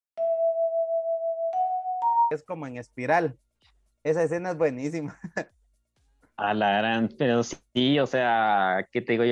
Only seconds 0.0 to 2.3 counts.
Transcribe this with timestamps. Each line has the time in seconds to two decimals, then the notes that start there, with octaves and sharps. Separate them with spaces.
0.17 E5
1.53 F#5
2.02 A#5